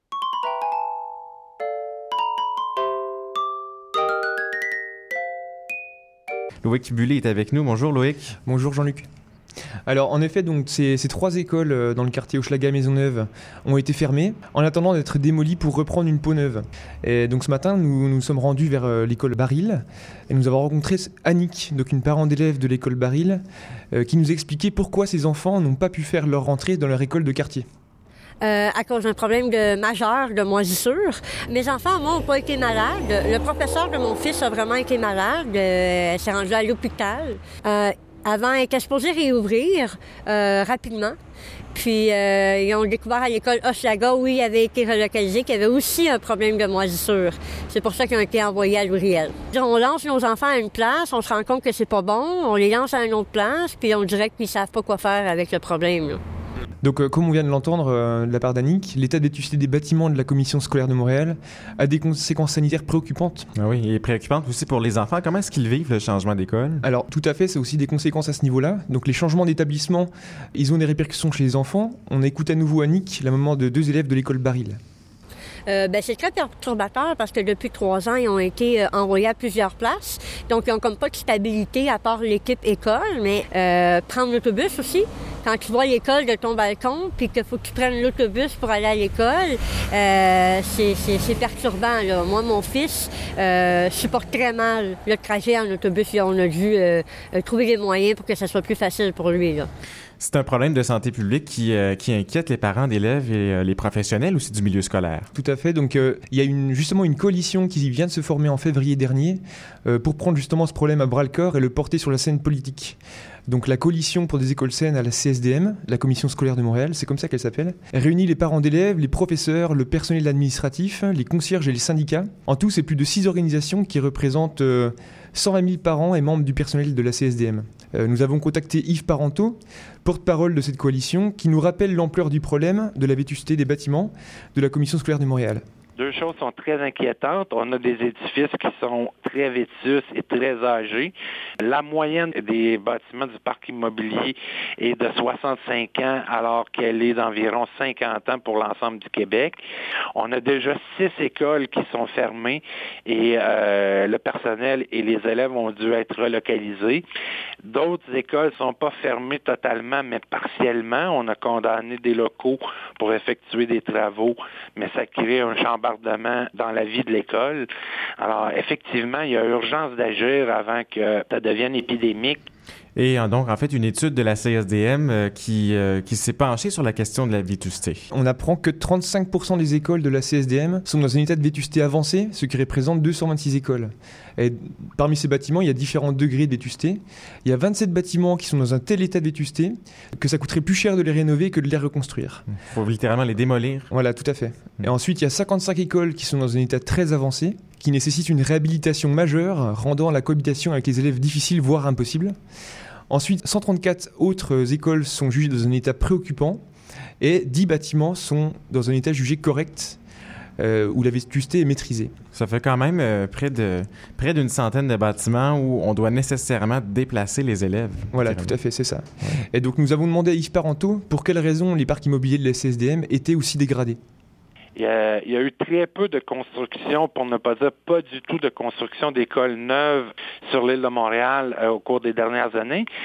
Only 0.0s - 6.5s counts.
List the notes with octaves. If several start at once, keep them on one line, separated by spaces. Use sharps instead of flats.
C#6
C6
B5
B4 E5 G5 A#5
G#5
A5
A4 D5 F5
B5
A#5
B5
C6
G4 C5 E5 C6
D6
G4 A#4 D#5 G5 D#6
F6
F#6
G#6
A#6
B6
A#6
C5 F5 B6
D#7
G4 A#4 D5 F#5 D7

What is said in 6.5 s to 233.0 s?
Loïc Bullet est avec nous. Bonjour Loïc. Bonjour Jean-Luc. Alors en effet, donc ces, trois écoles euh, dans le quartier Hochelaga Maisonneuve ont été fermées en attendant d'être démolies pour reprendre une peau neuve. Et donc ce matin, nous nous sommes rendus vers euh, l'école Baril et nous avons rencontré Annick, donc une parent d'élève de l'école Baril, euh, qui nous expliquait pourquoi ces enfants n'ont pas pu faire leur rentrée dans leur école de quartier. à cause d'un problème majeur de moisissure. Mes enfants, moi, n'ont pas été malades. Le professeur de mon fils a vraiment été malade. Elle s'est rendue à l'hôpital. Avant, était supposée réouvrir euh, rapidement. Puis, euh, ils ont découvert à l'école Oshaga, où il avait été relocalisé, qu'il y avait aussi un problème de moisissure. C'est pour ça qu'ils ont été envoyés à l'Ouriel. On lance nos enfants à une place, on se rend compte que c'est pas bon, on les lance à une autre place, puis on dirait qu'ils savent pas quoi faire avec le problème. Donc euh, comme on vient de l'entendre euh, de la part d'Annick, l'état de vétusté des bâtiments de la commission scolaire de Montréal a des conséquences sanitaires préoccupantes Ah oui, et préoccupante aussi pour les enfants. Comment est-ce qu'ils vivent le changement d'école? Alors tout à fait, c'est aussi des conséquences à ce niveau-là. Donc les changements d'établissement, ils ont des répercussions chez les enfants. On écoute à nouveau Annick, la maman de deux élèves de l'école Baril. Euh, ben, c'est très perturbateur parce que depuis trois ans, ils ont été euh, envoyés à plusieurs places. Donc, ils ont comme pas de stabilité à part l'équipe école, mais euh, prendre l'autobus aussi. Quand tu vois l'école de ton balcon, puis qu'il faut que tu prennes l'autobus pour aller à l'école, euh, c'est, perturbant. Là. Moi, mon fils euh, supporte très mal le trajet en autobus et on a dû euh, trouver des moyens pour que ça soit plus facile pour lui. Là. C'est un problème de santé publique qui, euh, qui inquiète les parents d'élèves et euh, les professionnels aussi du milieu scolaire. Tout à fait. Donc euh, il y a une, justement une coalition qui vient de se former en février dernier euh, pour prendre justement ce problème à bras le corps et le porter sur la scène politique. Donc la coalition pour des écoles saines à la CSDM, la commission scolaire de Montréal, c'est comme ça qu'elle s'appelle, réunit les parents d'élèves, les professeurs, le personnel administratif, les concierges et les syndicats. En tout, c'est plus de six organisations qui représentent euh, 120 000 parents et membres du personnel de la CSDM. Euh, nous avons contacté Yves Parenteau, porte-parole de cette coalition, qui nous rappelle l'ampleur du problème de la vétusté des bâtiments de la commission scolaire de Montréal. Deux choses sont très inquiétantes. On a des édifices qui sont très vétus et très âgés. La moyenne des bâtiments du parc immobilier est de 65 ans alors qu'elle est d'environ 50 ans pour l'ensemble du Québec. On a déjà six écoles qui sont fermées et euh, le personnel et les élèves ont dû être relocalisés. D'autres écoles sont pas fermées totalement, mais partiellement. On a condamné des locaux pour effectuer des travaux, mais ça crée un chambardement dans la vie de l'école. Alors, effectivement, il y a urgence d'agir avant que ça devienne épidémique. Et euh, donc, en fait, une étude de la CSDM euh, qui, euh, qui s'est penchée sur la question de la vétusté. On apprend que 35% des écoles de la CSDM sont dans un état de vétusté avancé, ce qui représente 226 écoles. Et parmi ces bâtiments, il y a différents degrés de vétusté. Il y a 27 bâtiments qui sont dans un tel état de vétusté que ça coûterait plus cher de les rénover que de les reconstruire. Il faut littéralement les démolir. Voilà, tout à fait. Et ensuite, il y a 55 écoles qui sont dans un état très avancé, qui nécessitent une réhabilitation majeure, rendant la cohabitation avec les élèves difficile, voire impossible. Ensuite, 134 autres écoles sont jugées dans un état préoccupant et 10 bâtiments sont dans un état jugé correct euh, où la vétusté est maîtrisée. Ça fait quand même euh, près de près d'une centaine de bâtiments où on doit nécessairement déplacer les élèves. Voilà, tout à fait, c'est ça. Et donc nous avons demandé à Yves Parenteau pour quelles raisons les parcs immobiliers de la CSDM étaient aussi dégradés. Il y, a, eu très peu de construction, pour ne pas dire pas du tout de construction d'écoles neuves sur l'île de Montréal euh, au cours des dernières années,